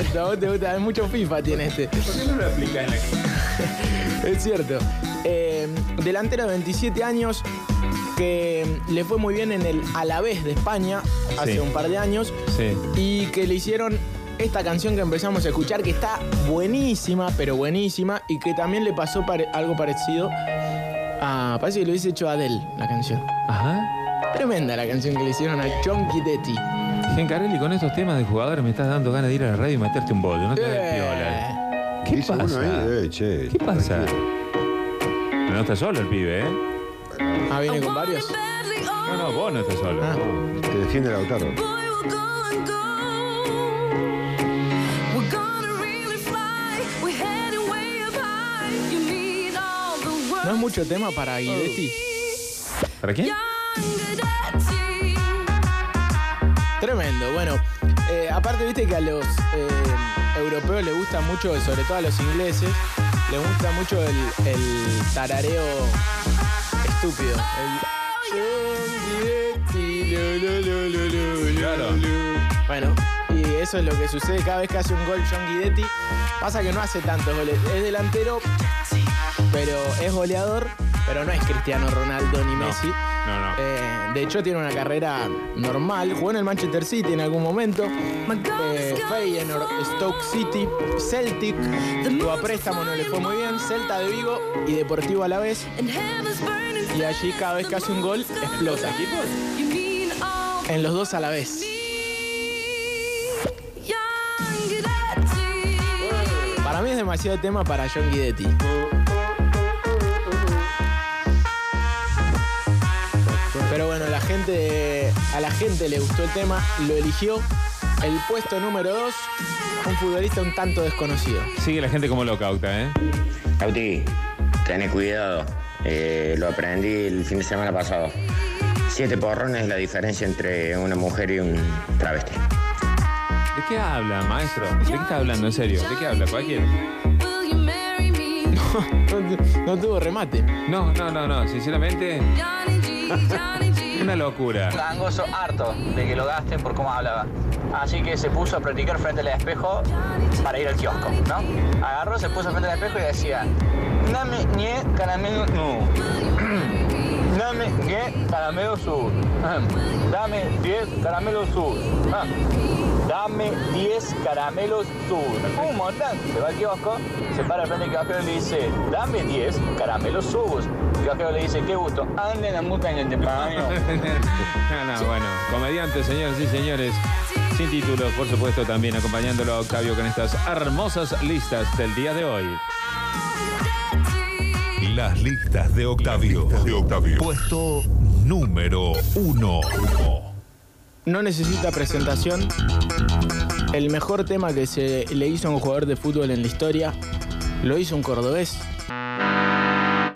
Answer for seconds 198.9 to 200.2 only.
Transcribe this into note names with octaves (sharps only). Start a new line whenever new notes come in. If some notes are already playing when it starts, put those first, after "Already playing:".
Already playing: B2
G2 D3 G3 B3 D#4